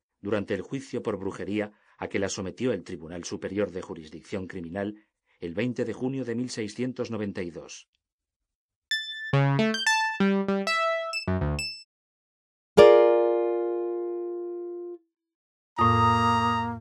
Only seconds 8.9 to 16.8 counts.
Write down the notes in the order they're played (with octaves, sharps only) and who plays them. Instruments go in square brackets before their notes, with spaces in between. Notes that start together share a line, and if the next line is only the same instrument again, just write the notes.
[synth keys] A6
C#3
A3
G6
A5
G3
G3
E5
E7
F#2
D2
E7
[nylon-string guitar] F4 G#4 A#4 D5
[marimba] F2 A2 [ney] A#3 [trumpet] A#5 [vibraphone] D#6